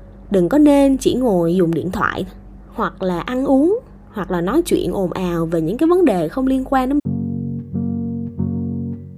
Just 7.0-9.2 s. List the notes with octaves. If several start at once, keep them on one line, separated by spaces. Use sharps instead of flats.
F#2 C#3 F#3 A#3
F#2 C#3 F#3 A#3
F#2 C#3 F#3 A#3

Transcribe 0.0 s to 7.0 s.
đừng có nên chỉ ngồi dùng điện thoại hoặc là ăn uống hoặc là nói chuyện ồn ào về những cái vấn đề không liên quan đến